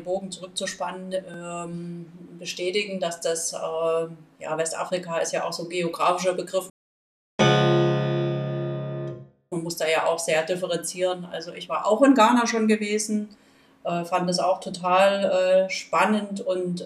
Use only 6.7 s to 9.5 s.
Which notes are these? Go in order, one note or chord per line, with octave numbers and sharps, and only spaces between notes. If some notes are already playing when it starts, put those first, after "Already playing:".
C#2 F3 F#5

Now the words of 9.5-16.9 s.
man muss da ja auch sehr differenzieren. Also ich war auch in Ghana schon gewesen, äh, fand es auch total äh, spannend und